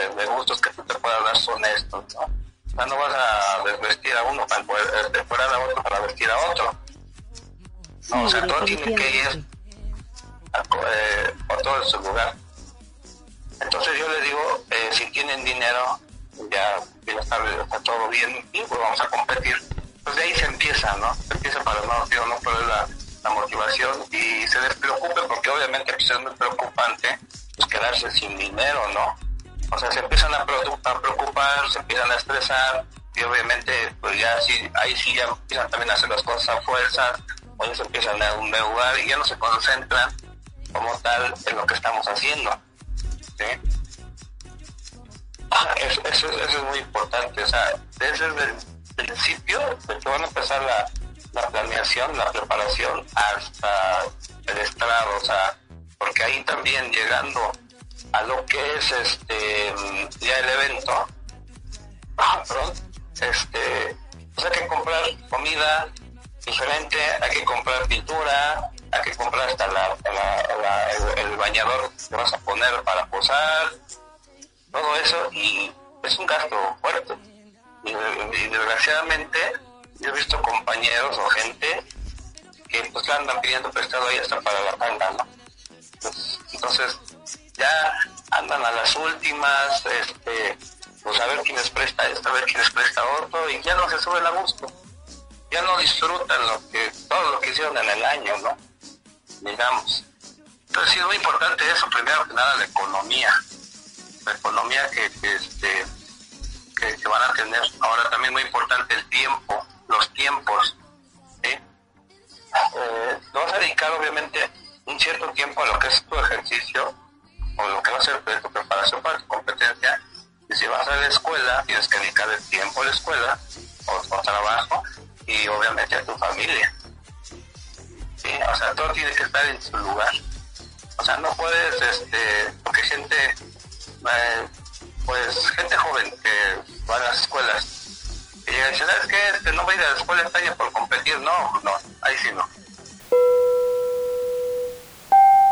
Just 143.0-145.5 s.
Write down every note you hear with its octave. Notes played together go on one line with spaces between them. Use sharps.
B4
G5